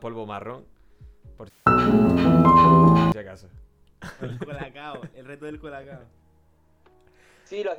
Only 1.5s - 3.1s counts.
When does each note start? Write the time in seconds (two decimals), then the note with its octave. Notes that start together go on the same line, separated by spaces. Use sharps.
1.66 B1 E6
1.86 A2 G#3
2.05 F2
2.25 E3 B3
2.44 E2 C6
2.64 C3 E3 B3
2.83 A1